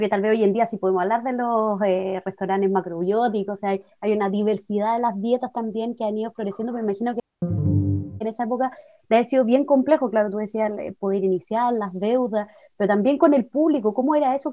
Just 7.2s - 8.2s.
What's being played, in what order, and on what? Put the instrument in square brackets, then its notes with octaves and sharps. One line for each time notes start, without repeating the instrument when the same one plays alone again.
[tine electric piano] F3
G#2
D3
G2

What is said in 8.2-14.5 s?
en esa época debe haber sido bien complejo, claro, tú decías poder iniciar las deudas, pero también con el público, ¿cómo era eso?